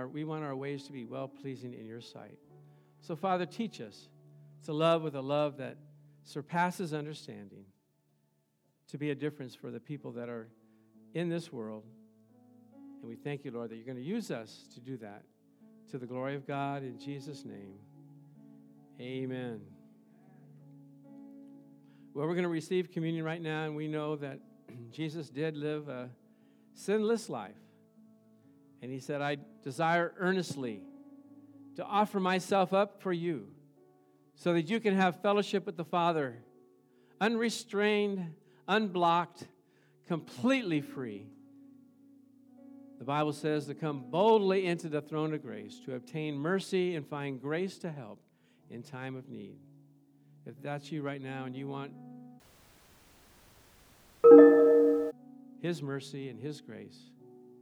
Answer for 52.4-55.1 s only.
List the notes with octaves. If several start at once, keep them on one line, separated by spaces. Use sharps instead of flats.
A#4
D4
D#5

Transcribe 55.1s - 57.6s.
His mercy and His grace,